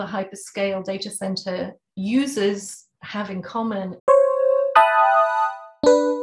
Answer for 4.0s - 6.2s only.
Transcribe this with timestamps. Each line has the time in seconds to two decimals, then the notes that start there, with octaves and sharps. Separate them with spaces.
4.08 C5 C#5
4.75 E5 G5 A5 B5 D#6 F#6
5.83 D4 B4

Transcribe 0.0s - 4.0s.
hyperscale data center users have in common.